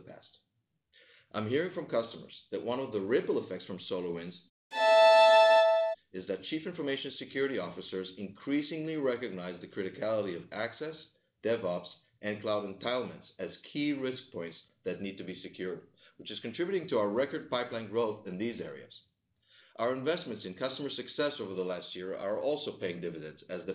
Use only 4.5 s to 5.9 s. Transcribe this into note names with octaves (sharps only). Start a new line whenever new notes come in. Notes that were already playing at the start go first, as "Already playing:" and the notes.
E5 A5